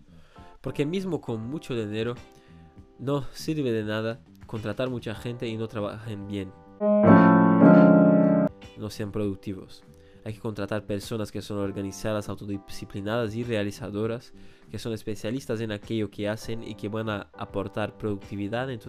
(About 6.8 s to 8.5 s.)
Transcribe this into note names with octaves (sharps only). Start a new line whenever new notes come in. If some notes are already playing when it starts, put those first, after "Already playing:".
Already playing: G#3
A2 F3 A3 C#4
D3 F3 G#3 C#4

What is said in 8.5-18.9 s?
no sean productivos. Hay que contratar personas que son organizadas, autodisciplinadas y realizadoras, que son especialistas en aquello que hacen y que van a aportar productividad en tu